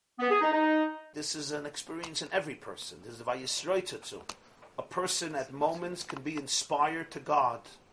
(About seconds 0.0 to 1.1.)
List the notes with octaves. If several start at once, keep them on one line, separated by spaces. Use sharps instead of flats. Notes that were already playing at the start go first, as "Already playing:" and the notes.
B3
G#4
D#4
D#4